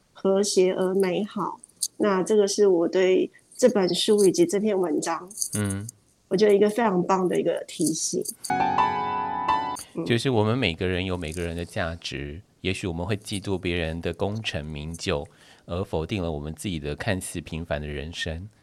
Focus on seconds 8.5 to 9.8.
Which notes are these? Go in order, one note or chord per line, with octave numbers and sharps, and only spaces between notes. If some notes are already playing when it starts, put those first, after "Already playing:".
Already playing: C#3 F#3 B3 F#5 G#5
G5 A5
A5 B5
A5 B5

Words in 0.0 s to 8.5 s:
和谐而美好。那这个是我对这本书以及这篇文章，嗯，我觉得一个非常棒的一个提醒，